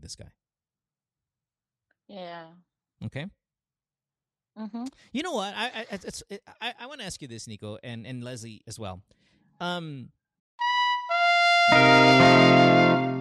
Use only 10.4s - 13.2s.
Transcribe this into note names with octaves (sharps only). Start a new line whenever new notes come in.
B5
F5
C3 D#4 A#4
F3 A3 D#4